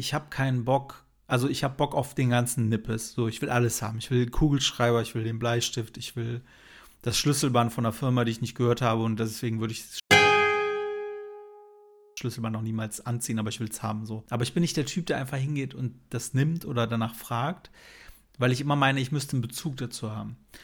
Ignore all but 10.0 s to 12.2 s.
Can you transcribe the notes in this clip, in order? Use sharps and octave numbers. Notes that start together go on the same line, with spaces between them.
G#4 G5 G#5